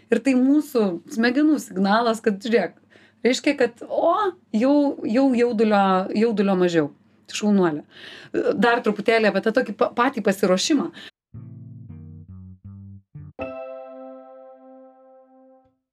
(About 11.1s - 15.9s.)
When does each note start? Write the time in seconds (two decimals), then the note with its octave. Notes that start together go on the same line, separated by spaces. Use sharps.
11.34 A2 C3 E3
11.89 F#2 D#3 A#3
12.28 F#2
12.64 G2
13.15 F#2 D3
13.39 C4 E5 E7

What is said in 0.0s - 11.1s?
Ir tai mūsų smegenų signalas, kad žiūrėk, reiškia, kad o, jau, jau jaudulio, jaudulio mažiau. Šaunuolė. Dar truputėlį apie tą tokį pa- patį pasiruošimą,